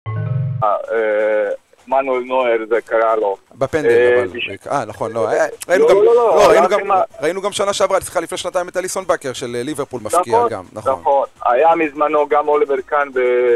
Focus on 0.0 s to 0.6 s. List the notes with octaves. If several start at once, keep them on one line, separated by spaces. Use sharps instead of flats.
A2
D#3
C3